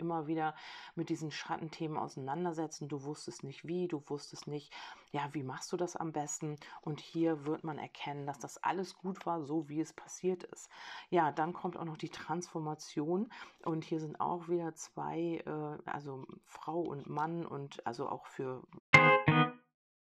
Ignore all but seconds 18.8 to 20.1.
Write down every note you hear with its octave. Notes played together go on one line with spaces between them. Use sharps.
D#3 B3 G#4 C5
D#3 B3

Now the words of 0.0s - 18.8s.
immer wieder mit diesen Schattenthemen auseinandersetzen. Du wusstest nicht wie, du wusstest nicht, ja, wie machst du das am besten? Und hier wird man erkennen, dass das alles gut war, so wie es passiert ist. Ja, dann kommt auch noch die Transformation und hier sind auch wieder zwei, äh, also Frau und Mann und also auch für,